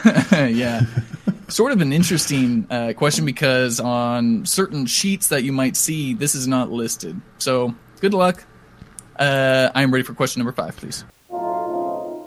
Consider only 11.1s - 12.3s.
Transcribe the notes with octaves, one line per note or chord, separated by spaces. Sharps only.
B1 A2 F#3 D#4 F4
C#2 B2 F#3 A3 C4 D#4 F4